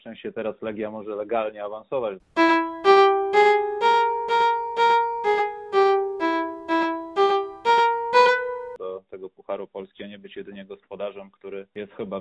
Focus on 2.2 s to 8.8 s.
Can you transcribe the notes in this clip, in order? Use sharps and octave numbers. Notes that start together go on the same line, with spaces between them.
E4
G4
G#4
A#4
A#4
A#4
G#4
G4
E4
E4
G4
A#4
B4